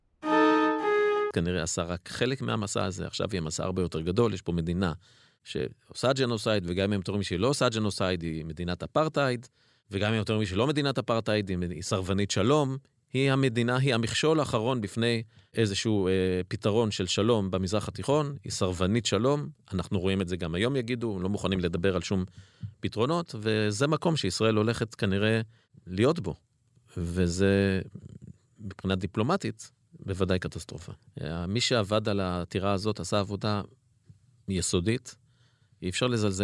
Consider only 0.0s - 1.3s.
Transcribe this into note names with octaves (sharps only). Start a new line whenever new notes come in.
D#4 A4
G#4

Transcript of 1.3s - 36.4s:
כנראה עשה רק חלק מהמסע הזה, עכשיו יהיה מסע הרבה יותר גדול, יש פה מדינה שעושה ג'נוסייד, וגם אם הם אומרים שהיא לא עושה ג'נוסייד, היא מדינת אפרטהייד, וגם אם הם אומרים שהיא לא מדינת אפרטהייד, היא סרבנית שלום, היא המדינה, היא המכשול האחרון בפני איזשהו אה, פתרון של שלום במזרח התיכון, היא סרבנית שלום, אנחנו רואים את זה גם היום יגידו, לא מוכנים לדבר על שום פתרונות, וזה מקום שישראל הולכת כנראה להיות בו, וזה מבחינה דיפלומטית בוודאי קטסטרופה. אה, מי שעבד על העתירה הזאת עשה עבודה יסודית, אי אפשר לזלזל